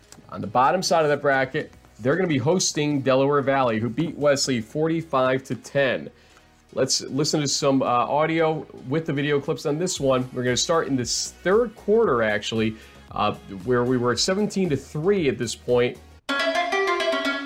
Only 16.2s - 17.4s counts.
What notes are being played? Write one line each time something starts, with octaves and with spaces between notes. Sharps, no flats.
C#4
E4
F4
G4
F4
E4
C#4
C#4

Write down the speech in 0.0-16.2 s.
On the bottom side of that bracket, they're going to be hosting Delaware Valley, who beat Wesley 45 to 10. Let's listen to some uh, audio with the video clips on this one. We're going to start in this third quarter, actually, uh, where we were at 17 to 3 at this point.